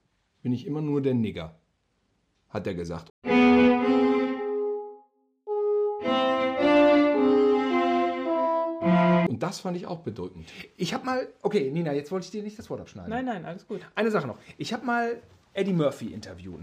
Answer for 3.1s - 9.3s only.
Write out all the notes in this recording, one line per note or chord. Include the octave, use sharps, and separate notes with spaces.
B3 G#4
C4 G#4
G#4
G#4
C4 E4
D4 F4
C4 G#4
F4
E4
F3 E4